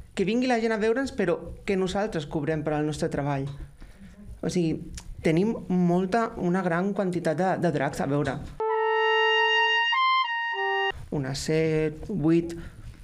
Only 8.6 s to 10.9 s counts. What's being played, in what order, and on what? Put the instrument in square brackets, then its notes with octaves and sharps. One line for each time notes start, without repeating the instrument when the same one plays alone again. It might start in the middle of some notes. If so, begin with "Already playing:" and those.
Already playing: [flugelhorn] A4
[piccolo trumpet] A#5
C6
A#5
[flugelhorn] G4 [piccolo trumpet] A#5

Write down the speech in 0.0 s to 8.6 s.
Que vingui la gent a veure'ns, però que nosaltres cobrem per al nostre treball. O sigui, tenim molta, una gran quantitat de, de dracs a veure.